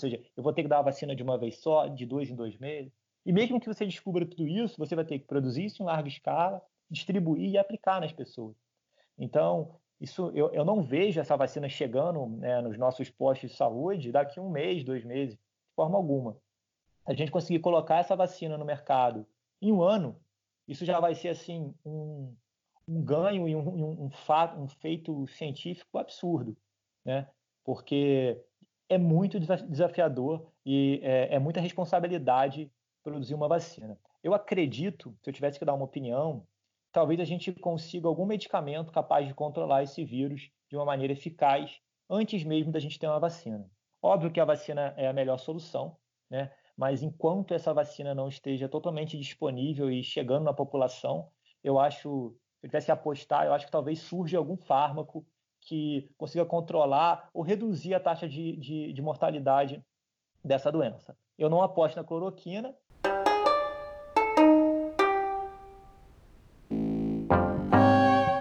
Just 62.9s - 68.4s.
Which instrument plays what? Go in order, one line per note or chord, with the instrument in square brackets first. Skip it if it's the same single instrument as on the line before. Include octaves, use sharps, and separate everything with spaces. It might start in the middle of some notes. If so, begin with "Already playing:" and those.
[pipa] G3
G#4
D5
A4
D#4
G4
[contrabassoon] A1
[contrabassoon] G1 [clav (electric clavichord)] F2 F3 G3
[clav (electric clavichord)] G#2 G3 A#3 [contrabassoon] C3 [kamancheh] C#5 G5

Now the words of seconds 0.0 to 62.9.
seja, eu vou ter que dar a vacina de uma vez só, de dois em dois meses? E mesmo que você descubra tudo isso, você vai ter que produzir isso em larga escala, distribuir e aplicar nas pessoas. Então, isso eu, eu não vejo essa vacina chegando né, nos nossos postos de saúde daqui a um mês, dois meses, de forma alguma. A gente conseguir colocar essa vacina no mercado em um ano, isso já vai ser assim um, um ganho e um, um, um feito científico absurdo, né? Porque é muito desafiador e é, é muita responsabilidade produzir uma vacina. Eu acredito, se eu tivesse que dar uma opinião, talvez a gente consiga algum medicamento capaz de controlar esse vírus de uma maneira eficaz antes mesmo da gente ter uma vacina. Óbvio que a vacina é a melhor solução, né? Mas enquanto essa vacina não esteja totalmente disponível e chegando na população, eu acho, se eu tivesse apostar, eu acho que talvez surja algum fármaco que consiga controlar ou reduzir a taxa de, de, de mortalidade dessa doença. Eu não aposto na cloroquina,